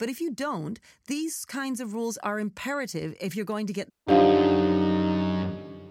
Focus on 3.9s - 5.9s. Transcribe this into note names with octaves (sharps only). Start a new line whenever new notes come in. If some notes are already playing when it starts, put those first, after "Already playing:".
F#2 D3 F3 D#4 G4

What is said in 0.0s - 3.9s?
But if you don't, these kinds of rules are imperative if you're going to get